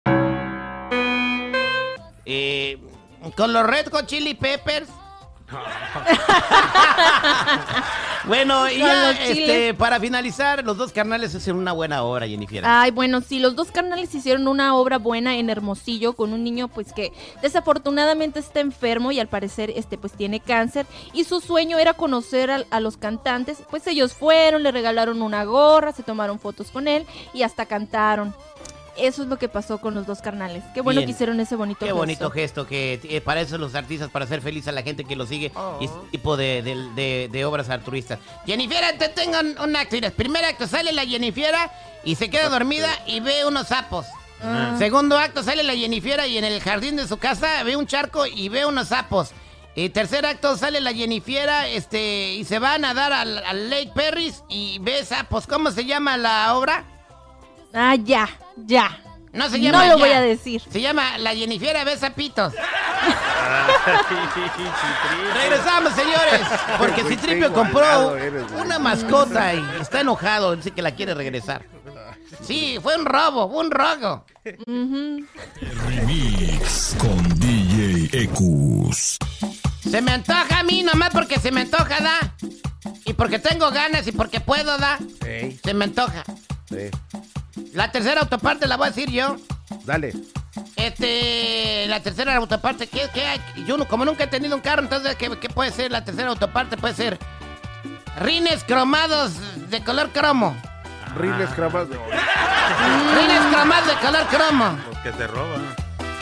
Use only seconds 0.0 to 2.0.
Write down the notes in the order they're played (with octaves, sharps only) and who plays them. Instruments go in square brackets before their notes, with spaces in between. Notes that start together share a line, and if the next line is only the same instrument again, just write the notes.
[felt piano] C2 C#5
[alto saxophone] B3
C5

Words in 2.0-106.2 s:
eh, con los Red Hot Chili Peppers. bueno, y ya, este, para finalizar, los dos carnales hacen una buena hora, Jennifer. Ay, bueno, sí, los dos carnales hicieron una obra buena en Hermosillo con un niño pues que desafortunadamente está enfermo y al parecer este pues tiene cáncer y su sueño era conocer al- a, los cantantes, pues ellos fueron, le regalaron una gorra, se tomaron fotos con él y hasta cantaron. Eso es lo que pasó con los dos carnales. Qué bueno Bien. que hicieron ese bonito Qué gesto. bonito gesto que eh, para eso los artistas, para hacer feliz a la gente que lo sigue y ese tipo de, de- de- de obras altruistas. Jennifer, te tengo un, un acto. Mira, primer acto sale la Jennifer y se queda dormida y ve unos sapos. Ah. Segundo acto sale la Jennifer y en el jardín de su casa ve un charco y ve unos sapos. Y tercer acto sale la Jennifer este, y se va a nadar al, al Lake Perris y ve sapos. ¿Cómo se llama la obra? Ah, ya, ya. No se llama No lo ya. voy a decir. Se llama La Jennifer ve sapitos. Regresamos, señores. Porque Citripio compró una mascota y está enojado. Dice que la quiere regresar. Sí, fue un robo, fue un robo. Remix con DJ Ecus. Se me antoja a mí nomás porque se me antoja, da. Y porque tengo ganas y porque puedo, da. Ey, Se me antoja. sí. La tercera autoparte la voy a decir yo. Dale. Este, la tercera autoparte, ¿qué, qué hay? Yo no- como nunca he tenido un carro, entonces, ¿qué, qué puede ser la tercera autoparte? Puede ser rines cromados de color cromo. Rines cremados. Rines cromados de color cromo. Los que te roban.